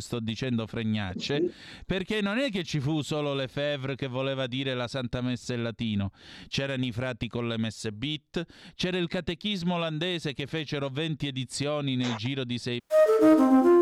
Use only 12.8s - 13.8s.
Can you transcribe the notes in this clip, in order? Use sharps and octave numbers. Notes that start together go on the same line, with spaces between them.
D#5
A4
D#4
C4
C4
F4